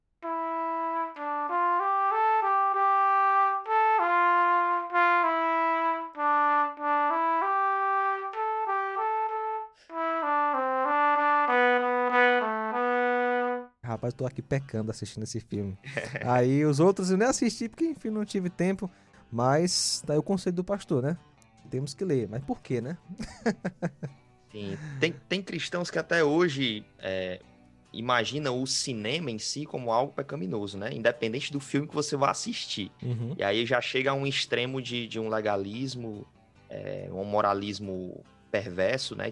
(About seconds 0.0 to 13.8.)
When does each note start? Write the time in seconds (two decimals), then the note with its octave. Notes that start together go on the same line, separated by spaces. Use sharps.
0.24 E4
1.18 D4
1.49 F4
1.80 G4
2.12 A4
2.42 G4
2.74 G4
3.68 A4
3.99 F4
4.93 F4
5.24 E4
6.17 D4
6.80 D4
7.11 E4
7.42 G4
8.35 A4
8.67 G4
8.98 A4
9.29 A4
9.92 E4
10.23 D4
10.54 C4
10.86 D4
11.16 D4
11.48 B3
11.79 B3
12.10 B3
12.41 A3
12.72 B3